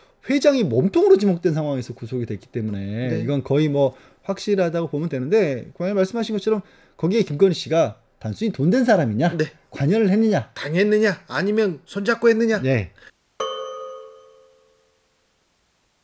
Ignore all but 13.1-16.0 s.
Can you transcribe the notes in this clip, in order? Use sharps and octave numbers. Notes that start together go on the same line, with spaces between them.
A4 C5 C#6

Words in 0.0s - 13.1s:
회장이 몸통으로 지목된 상황에서 구속이 됐기 때문에 네. 이건 거의 뭐 확실하다고 보면 되는데 과연 말씀하신 것처럼 거기에 김건희 씨가 단순히 돈 된 사람이냐, 네. 관여를 했느냐, 당했느냐, 아니면 손잡고 했느냐, 네.